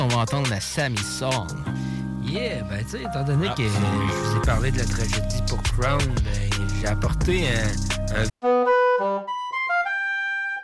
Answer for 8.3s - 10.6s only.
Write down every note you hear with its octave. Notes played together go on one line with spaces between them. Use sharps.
B3
B4
G3
B5
C6
F5
G5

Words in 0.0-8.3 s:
on va entendre la Sammy Song. Yeah, ben tu sais, étant donné que je vous ai parlé de la tragédie pour Crown, ben, j'ai apporté un,